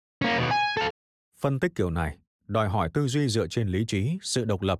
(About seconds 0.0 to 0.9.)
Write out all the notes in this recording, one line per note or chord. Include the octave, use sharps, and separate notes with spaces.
A#3 C#4
D#2 B2
G#5
A4 F5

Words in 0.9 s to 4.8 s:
Phân tích kiểu này đòi hỏi tư duy dựa trên lý trí, sự độc lập